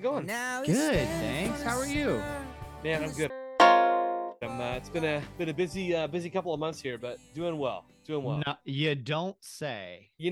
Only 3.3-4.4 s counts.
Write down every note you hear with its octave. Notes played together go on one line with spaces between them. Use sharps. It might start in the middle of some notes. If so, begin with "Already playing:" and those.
Already playing: C4
G#3 C4 F4 A#4 C#5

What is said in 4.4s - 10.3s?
I'm. Uh, it's been a been a busy uh, busy couple of months here, but doing well. Doing well. No, you don't say. You